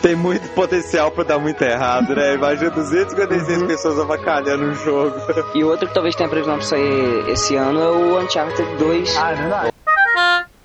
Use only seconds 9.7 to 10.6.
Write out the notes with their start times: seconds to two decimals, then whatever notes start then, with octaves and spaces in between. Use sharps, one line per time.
9.87 D#5
9.97 G5
10.06 A#4
10.16 F4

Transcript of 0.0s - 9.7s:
Tem muito potencial pra dar muito errado, né? Imagina 256 Uhum. pessoas avacalhando um jogo. E o outro que talvez tenha previsão pra sair esse ano é o Uncharted 2. Ah, é verdade.